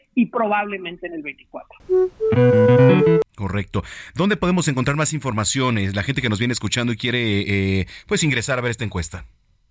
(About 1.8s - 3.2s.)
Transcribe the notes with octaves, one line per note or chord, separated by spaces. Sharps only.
F#4
A4
A2
B2 B4
A2
B2
C3
D3 F#3
A4
E3